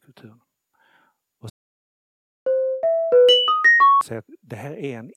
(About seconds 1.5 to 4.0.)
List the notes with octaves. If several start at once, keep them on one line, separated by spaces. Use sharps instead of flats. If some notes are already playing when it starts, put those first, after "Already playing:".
C5
E5
B4
F#7
D#6
A#6
C#6